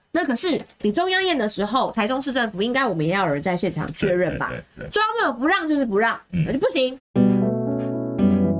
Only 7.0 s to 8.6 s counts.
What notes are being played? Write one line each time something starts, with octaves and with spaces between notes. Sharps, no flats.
B2 G3 B3
A3
C#4
E4
F#2 G3 B3
E3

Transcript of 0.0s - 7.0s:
那可是你中央验的时候，台中市政府应该我们也要有人在现场确认吧？中央政府不让就是不让，那就不行。